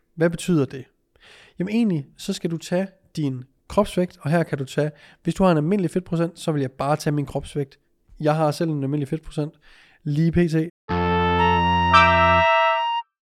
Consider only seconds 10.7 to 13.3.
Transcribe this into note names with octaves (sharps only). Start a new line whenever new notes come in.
F2 A4
A#5
E5 D6 E6 G6